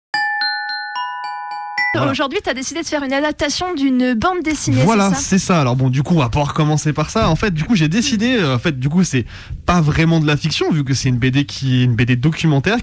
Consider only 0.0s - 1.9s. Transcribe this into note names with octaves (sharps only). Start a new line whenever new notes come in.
G#5 A6
F#6
F#6
B5
G#5
G#5
G#5 B6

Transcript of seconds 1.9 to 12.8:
aujourd'hui, tu as décidé de faire une adaptation d'une bande dessinée. Voilà, c'est ça, Alors bon, du coup, on va pouvoir commencer par ça. En fait, du coup, j'ai décidé. Euh, en fait, du coup, c'est pas vraiment de la fiction vu que c'est une BD qui est une BD documentaire